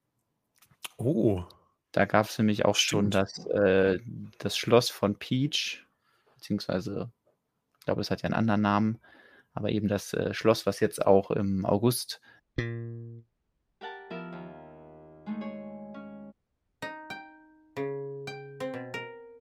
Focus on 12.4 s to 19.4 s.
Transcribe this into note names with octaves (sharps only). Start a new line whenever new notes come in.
A#2
G4 A#4 F#5 A5
F3 B3 E4 A#4 E6
D#2
G#3 A3 D#4
G#4 C#5
C#4
D#4
G5
C#3
G5
C4
B2
A#4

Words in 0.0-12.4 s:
Oh, Da gab es nämlich auch schon Stimmt. das, äh, das Schloss von Peach, beziehungsweise, ich glaube, es hat ja einen anderen Namen, aber eben das äh, Schloss, was jetzt auch im August